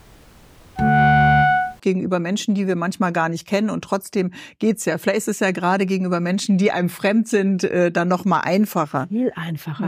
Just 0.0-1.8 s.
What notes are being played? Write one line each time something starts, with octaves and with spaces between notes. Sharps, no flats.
D2 F#5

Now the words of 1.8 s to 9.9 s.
gegenüber Menschen, die wir manchmal gar nicht kennen. Und trotzdem geht's ja. Vielleicht ist es ja gerade gegenüber Menschen, die einem fremd sind, äh, dann noch mal einfacher. Viel einfacher.